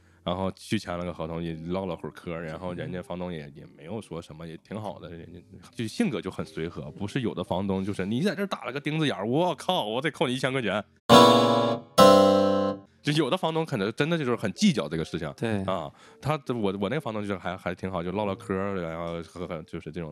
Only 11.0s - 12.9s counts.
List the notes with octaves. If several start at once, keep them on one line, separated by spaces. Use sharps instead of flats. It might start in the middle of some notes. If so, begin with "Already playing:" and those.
A#2 C#3 B3 C#4 E4
G2 C4 E5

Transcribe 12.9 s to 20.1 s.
就有的房东可能真的就是很计较这个事情，对啊，他我我那个房东就是还还挺好，就唠唠嗑儿，然后呵呵，就是这种。